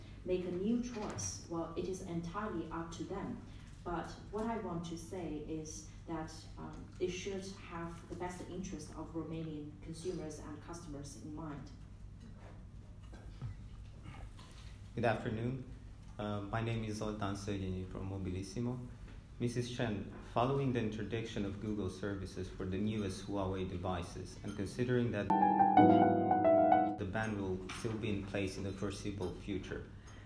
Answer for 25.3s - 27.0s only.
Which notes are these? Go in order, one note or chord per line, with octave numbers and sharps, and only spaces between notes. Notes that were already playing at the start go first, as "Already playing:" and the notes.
Already playing: D#3 G3 E4 F#5 G5 A5
G#5
G5
G#2 D#3 F#3 B3 E4 F#5
F5
F#5
F#5
E5
F5
F#5